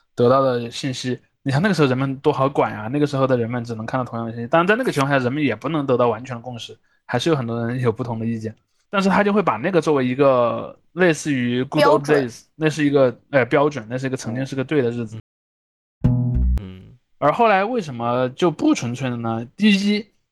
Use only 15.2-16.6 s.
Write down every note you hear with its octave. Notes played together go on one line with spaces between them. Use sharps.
B2 E3 A#3
B1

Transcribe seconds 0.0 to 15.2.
得到的信息。你看那个时候人们多好管呀、那个时候的人们只能看到同样的信息，当然在那个情况下，人们也不能得到完全的共识，还是有很多人有不同的意见。但是他就会把那个作为一个类似于 good 标 old 准 days，那是一个呃标准，那是一个曾经是个对的日子。